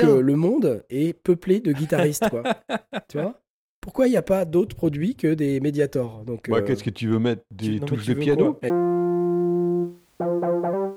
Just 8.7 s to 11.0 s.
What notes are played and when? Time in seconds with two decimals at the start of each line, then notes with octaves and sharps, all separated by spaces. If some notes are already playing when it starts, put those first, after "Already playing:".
Already playing: F3
10.20 F3
10.42 F3
10.63 F3
10.73 G3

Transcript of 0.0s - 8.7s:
que le monde est peuplé de guitaristes, quoi. tu vois? Pourquoi il n'y a pas d'autres produits que des médiators? Donc, Bah, euh, Qu'est-ce que tu veux mettre? Des non, touches de piano?